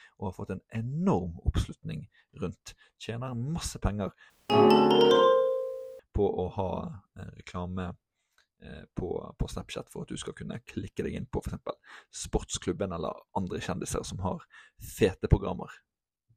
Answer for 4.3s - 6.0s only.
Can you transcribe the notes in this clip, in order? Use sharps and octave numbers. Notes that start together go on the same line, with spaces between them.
F2 D3 F#3 A3 C#4 G#4 G#5
A4 A5
A#4 A#5
A#4 A#5
C5 C6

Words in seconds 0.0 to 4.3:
og har fått en enorm oppslutning rundt. Tjener masse penger